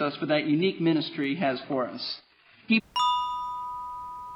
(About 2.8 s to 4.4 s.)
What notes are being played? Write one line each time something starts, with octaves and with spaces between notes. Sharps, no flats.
B5 D#6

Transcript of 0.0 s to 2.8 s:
us for that unique ministry he has for us. He